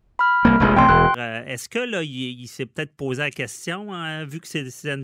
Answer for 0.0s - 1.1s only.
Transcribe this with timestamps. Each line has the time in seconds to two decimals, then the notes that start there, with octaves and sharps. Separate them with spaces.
0.19 B5 F6
0.45 C2 A#3
0.60 F1 A#1 G#3
0.76 A1 C3 G5 C6
0.89 E1 F#6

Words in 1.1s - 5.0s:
Euh, est-ce que là, il, s'est peut-être posé la question, hein, vu que c'est une